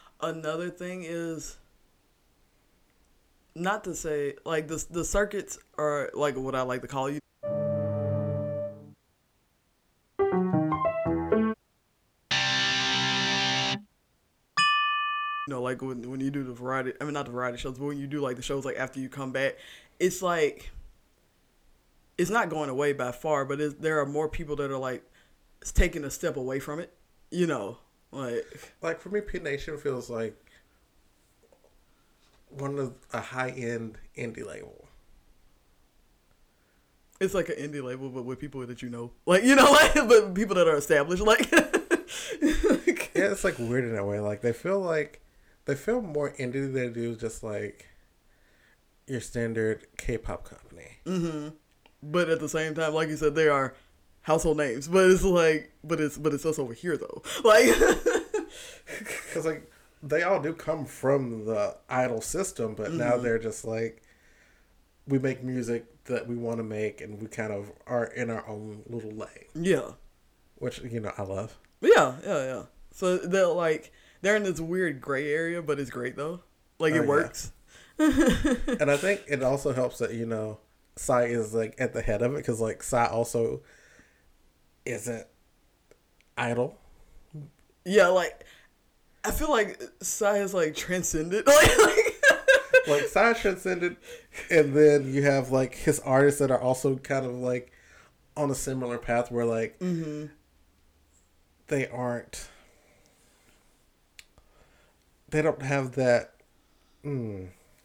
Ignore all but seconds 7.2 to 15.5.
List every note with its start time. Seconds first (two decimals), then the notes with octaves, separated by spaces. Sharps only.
7.43 G#2 D3 D5
10.19 G4
10.32 F#3
10.53 D#3
10.72 C6
10.85 E5
11.05 E2
11.32 A3
12.32 C3 G3
14.57 D6 A6 D#7 F#7